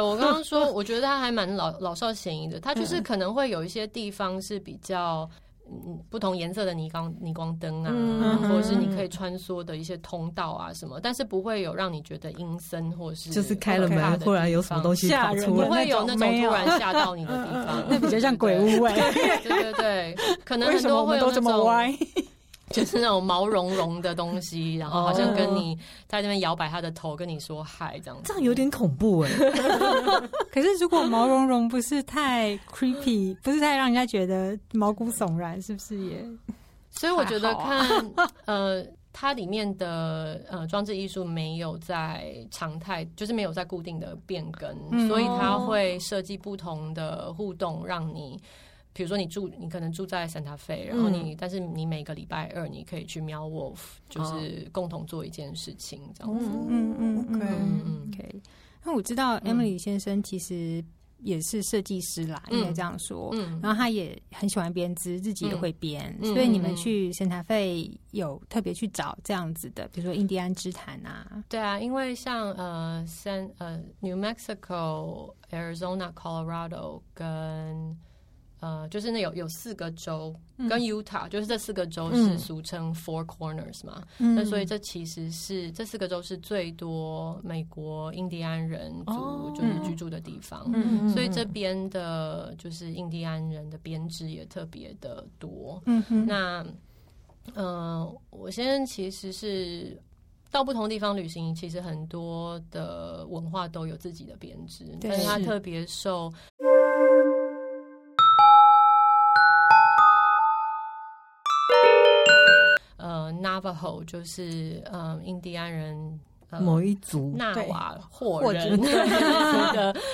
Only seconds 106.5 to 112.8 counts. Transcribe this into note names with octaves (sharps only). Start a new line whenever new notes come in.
D4 C5
E6
G#5
F#6
A5
D#6
D6 E6
B4 D5 A#5
G#4 A#4
D5
F#6 F7
G6 F7